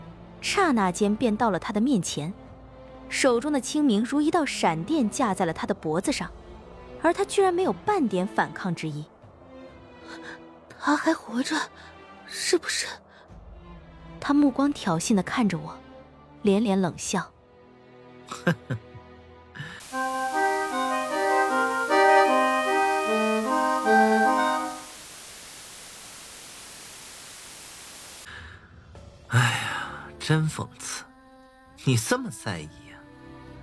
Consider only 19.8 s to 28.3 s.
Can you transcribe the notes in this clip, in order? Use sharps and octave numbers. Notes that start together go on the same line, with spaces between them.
C4 G5
G5
D#4 G4 G5
G5
C4 F#5
D#5
D#4 G4 D5
C5
C4 A#4
A#4
D#4 G4 D5
D#5
D5
C4 D#5
D#4 G4
A3
C4 D#4
A3 G5
G5
C4 D#4
F#5